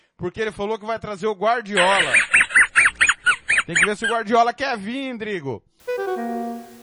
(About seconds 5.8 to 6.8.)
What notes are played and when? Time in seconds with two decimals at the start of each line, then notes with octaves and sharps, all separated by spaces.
5.88 B4
5.97 G4
6.07 F#4
6.17 A#3